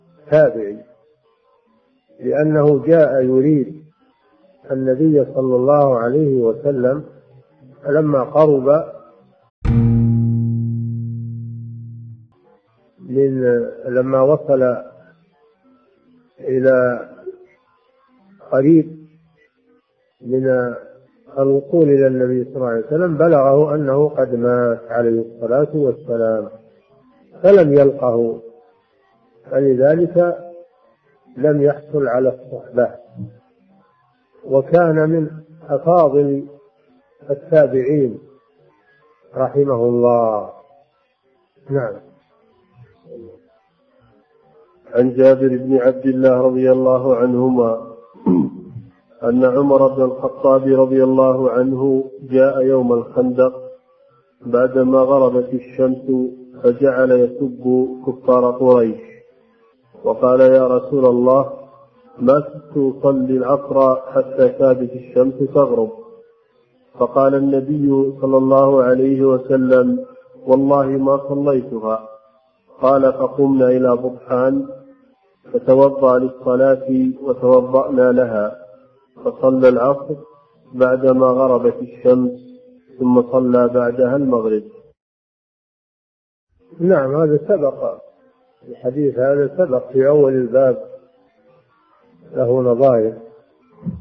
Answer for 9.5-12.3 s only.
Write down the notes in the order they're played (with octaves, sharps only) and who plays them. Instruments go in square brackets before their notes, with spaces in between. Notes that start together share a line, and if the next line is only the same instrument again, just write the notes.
[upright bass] A#2 D#3